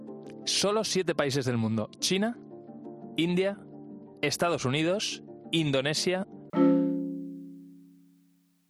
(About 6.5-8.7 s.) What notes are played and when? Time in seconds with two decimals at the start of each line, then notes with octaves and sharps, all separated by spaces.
6.53 F3 G#3 C#4 F4 C5